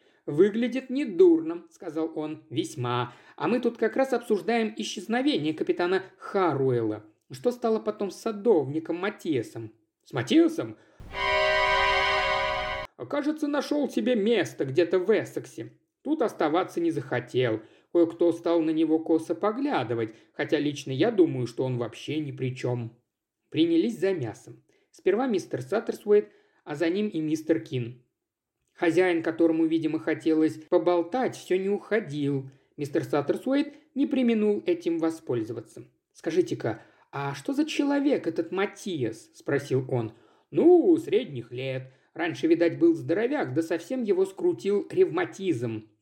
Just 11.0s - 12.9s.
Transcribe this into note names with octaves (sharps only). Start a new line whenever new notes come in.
G4 C#5 D#5 F#5 B5 C6